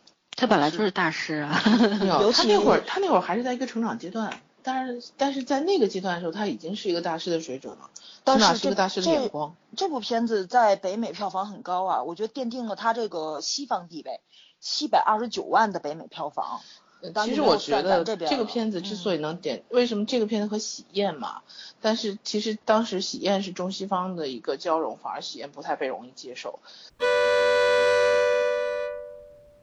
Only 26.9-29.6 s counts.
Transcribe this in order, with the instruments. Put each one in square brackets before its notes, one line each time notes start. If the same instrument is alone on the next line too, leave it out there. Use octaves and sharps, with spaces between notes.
[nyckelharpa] B4 D5